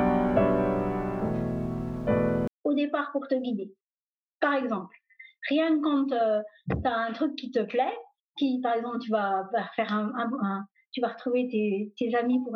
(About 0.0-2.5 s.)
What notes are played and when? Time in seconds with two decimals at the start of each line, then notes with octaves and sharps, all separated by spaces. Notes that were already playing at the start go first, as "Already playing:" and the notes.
Already playing: B1 B2 G3 B3 D4 D5 F#5 G5
0.36 B1 B2 G3 B3 D4 C#5 E5
1.22 E2 B2 A3
2.07 E2 B2 A3 B4 D5